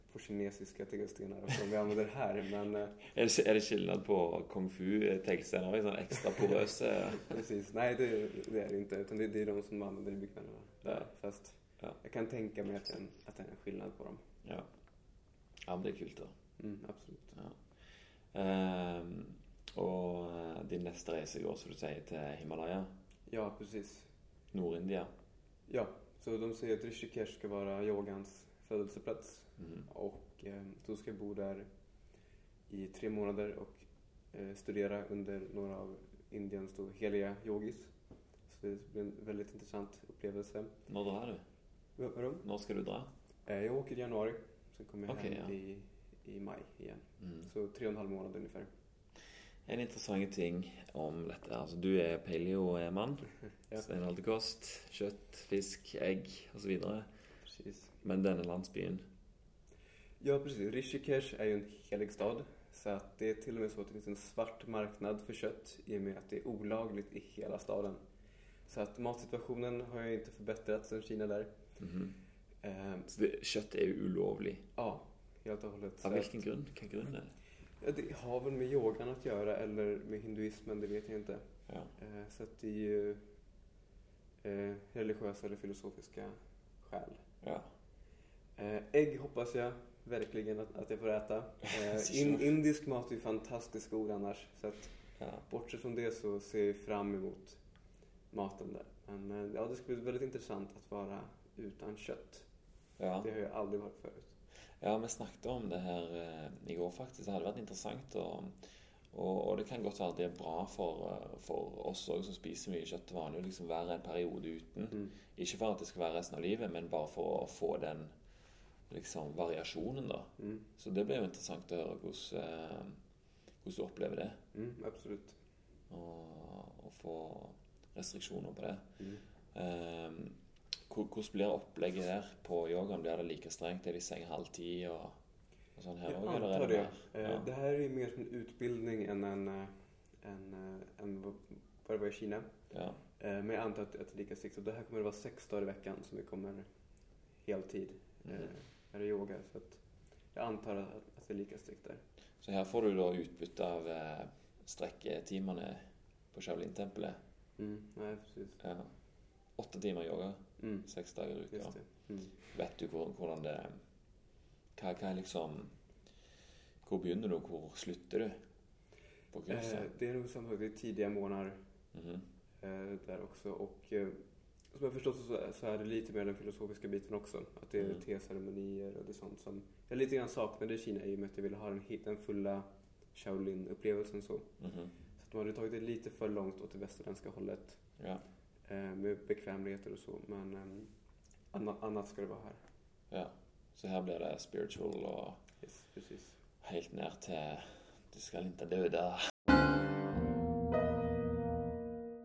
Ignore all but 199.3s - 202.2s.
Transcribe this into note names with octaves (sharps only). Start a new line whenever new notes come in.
C#2 G2 D3 C#4 C5 F#6
D#1 A#1 E2 A#3
B4 D#5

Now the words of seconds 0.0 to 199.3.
på kinesiska tegelstenar som vi använder här. Men eh, Er det, er det skillnad på kung fu-tegelstener? Liksom ekstra porøse? precis, nej det, det är det inte. Utan det, det är de som man använder i byggnaderna. Ja. Fast Ja. jag kan tänka mig att är en, att det är en skillnad på dem. Ja. ja, men det er kult, da. Mm, absolut. Ja. Ehm, Och eh, din nästa resa går, så du säger, till Himalaya, Ja, precis. Nordindia. Ja, så de säger att Rishikesh ska vara yogans födelseplats. Mm. Och eh, då ska jag bo där i tre månader och eh, studera under några av Indiens då heliga yogis. Så det blir en väldigt intressant upplevelse. När drar du? Vad- Vadå? När ska du dra? Eh, jag åker i januari, sen kommer jag Okej, hem ja. i, i maj igen. Mm. Så tre och en halv månad ungefär. En intressant ting om detta. Alltså, du är paleo-man. Ja. Stenaldig kost, kött, fisk, ägg och så vidare. Precis. Men denna landsbyn. Ja, precis. Rishikesh är ju en helig stad. Så att det är till och med så att det finns en svart marknad för kött i och med att det är olagligt i hela staden. Så att matsituationen har ju inte förbättrats sen Kina där. Mhm. Eh, Så det, kött är ju olovligt. ja, helt och hållet. Av vilken grund? Vilken grund är det? Ja, det har väl med yogan att göra eller med hinduismen, det vet jag inte. Ja. Eh, så att det är ju eh, religiösa eller filosofiska skäl. ja. Eh, ägg hoppas jag verkligen att, att jag får äta. In, indisk mat är ju fantastiskt god annars. Så att ja. bortsett från det så ser jag fram emot maten där. Men ja, det ska bli väldigt intressant att vara utan kött. ja. Det har jag aldrig varit förut. Ja, vi snakket om det her eh, igår faktisk. Det hadde vært interessant. Og, og, og det kan godt være det er bra for, eh, for oss som spiser vanlig, å liksom være en periode uten. Mm. Ikke for at det skal være resten av livet, men bare for å få den liksom, variasjonen, da. Mm. Så det jo interessant å høre hvordan, eh, du opplever det. Mm, absolut. Og, og få restriksjoner på det. Mm. Hvor- hvordan blir opplegget der på yogaen? Blir det like strengt? Er de i seng halv ti og, og sånn her eller er det det. mer? Eh, Ja. Det här är mer som en utbildning än en, eh, en, eh, en vad det var i Kina. Ja. Men jag antar att, att det är lika strikt. Och det här kommer att vara sex dagar i veckan som vi kommer heltid Mm. det är yoga. Så att jag antar att, att det är lika strikt där. Så her får du da utbytte av strekketimene på Shaolin-tempelet. Mm, nej, precis. Ja. Åtte timer yoga, Mm, seks dager i uka. Mm. Vet du hvor, hvordan det hva, hva er liksom Hvor begynner du, og hvor slutter du på kurset? Eh, det är nog samma sak, det är tidiga månader Mhm. eh, där också. Och eh, som jag förstått så, så är det lite mer den filosofiska biten också. Att det är Mm. teceremonier och det är sånt som jag lite grann saknade i Kina i och med att jag ville ha den, den fulla Shaolin-upplevelsen så. Mhm. Så att de hade tagit det lite för långt åt det västerländska hållet. Ja. Eh, med bekvämligheter och så. Men eh, annat, ska det vara här. ja. Så her blir det spiritual og Yes, precis. helt ned til Du skal inte døde.